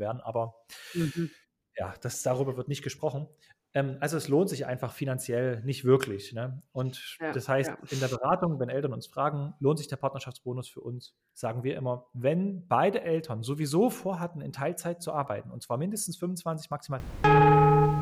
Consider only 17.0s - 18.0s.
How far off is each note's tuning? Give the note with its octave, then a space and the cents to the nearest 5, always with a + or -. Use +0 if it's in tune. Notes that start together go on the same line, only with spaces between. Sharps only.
D#3 -45 G#4 +40 G#5 +0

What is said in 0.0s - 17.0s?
werden, aber mhm. ja, das, darüber wird nicht gesprochen. Ähm, also es lohnt sich einfach finanziell nicht wirklich. Ne? Und ja, das heißt, ja. in der Beratung, wenn Eltern uns fragen, lohnt sich der Partnerschaftsbonus für uns, sagen wir immer, wenn beide Eltern sowieso vorhatten, in Teilzeit zu arbeiten, und zwar mindestens 25, maximal